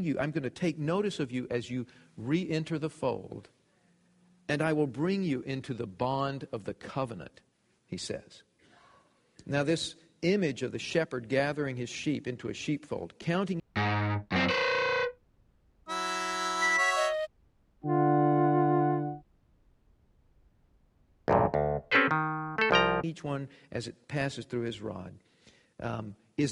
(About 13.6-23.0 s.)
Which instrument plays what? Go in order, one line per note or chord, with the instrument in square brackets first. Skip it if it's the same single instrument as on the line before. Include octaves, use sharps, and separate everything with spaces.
[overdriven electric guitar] G#2
F#2 C4
B4 C5
[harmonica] F#3 E4 E6
[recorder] B6
[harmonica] F#4 C#5 E5
[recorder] D#5
[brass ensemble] D3 D4 F#5 [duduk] F4
[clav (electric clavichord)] B1 E2 G2 A#2
D2
C4 C#4 G4 A4 B4 C5
D#3
A3 A4
C2 F3 G5 A#5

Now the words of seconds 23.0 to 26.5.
each one as it passes through his rod, um, is